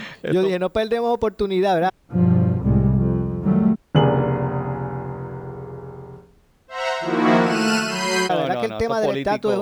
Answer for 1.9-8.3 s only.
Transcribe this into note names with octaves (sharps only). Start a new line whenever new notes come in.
E2 G2 B2 F3
C2 A2 C3 G3 G#3
F2
D#3 F#3 G3 A3
F1 C#2 A#3 D4 G#4 F#7
C5 E5 F#5 A#5
D#3 F3 A#3 E4 F#4
A3 F6 F#6 D#7 E7
F#3 B5 G6 C7 D#7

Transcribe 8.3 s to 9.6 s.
No, La verdad no, que el no, tema del estatus es político.